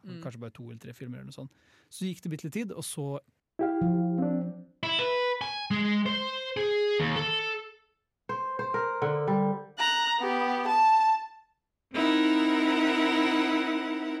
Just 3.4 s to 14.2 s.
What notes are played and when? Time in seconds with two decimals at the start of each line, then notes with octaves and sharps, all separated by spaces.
3.59 E4 G4 F5
3.81 F3
4.19 C4 D4
4.83 E4
5.00 B4
5.41 G#5
5.71 G#3
6.06 C5
6.57 G#4
7.00 D#2
7.16 A4
8.29 C5
8.59 C5
8.74 A#4
9.02 D3
9.27 G3
9.79 A#5 F#6
10.19 B3 G4
10.68 A5
11.92 C4 D#4 E4 A#4 F#5